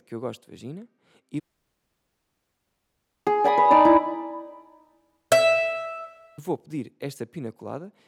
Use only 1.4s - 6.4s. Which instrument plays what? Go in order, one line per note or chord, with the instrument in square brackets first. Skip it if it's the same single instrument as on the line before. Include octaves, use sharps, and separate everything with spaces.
[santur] G#4
D5 G#5 B5 D#6
B4
D#4 D5 A5 D6
E4
[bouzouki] E5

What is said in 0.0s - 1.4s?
que eu gosto de vagina e